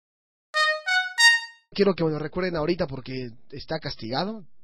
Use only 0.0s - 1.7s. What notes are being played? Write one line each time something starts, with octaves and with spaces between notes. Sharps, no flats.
D#5
F#5
A#5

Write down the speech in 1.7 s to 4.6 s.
quiero que me lo recuerden ahorita porque está castigado.